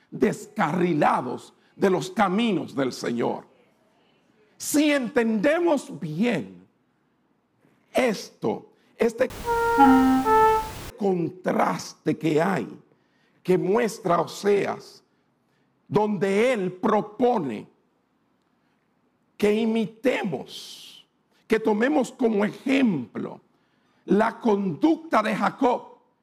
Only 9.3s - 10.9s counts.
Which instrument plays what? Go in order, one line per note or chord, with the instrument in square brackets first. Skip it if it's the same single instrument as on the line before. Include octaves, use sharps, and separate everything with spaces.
[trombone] A#4
[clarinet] C#4
C4
[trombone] A4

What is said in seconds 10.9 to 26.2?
contraste que hay, que muestra Oseas, donde él propone que imitemos, que tomemos como ejemplo la conducta de Jacob,